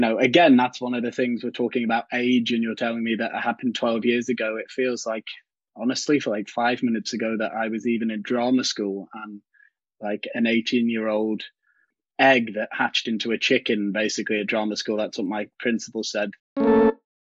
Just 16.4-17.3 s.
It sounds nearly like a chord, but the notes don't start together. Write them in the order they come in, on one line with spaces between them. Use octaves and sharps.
C#4 A3 A#3 A4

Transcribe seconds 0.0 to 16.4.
know, again, that's one of the things we're talking about age. And you're telling me that it happened 12 years ago. It feels like, honestly, for like five minutes ago that I was even in drama school and like an 18 year old egg that hatched into a chicken, basically at drama school. That's what my principal said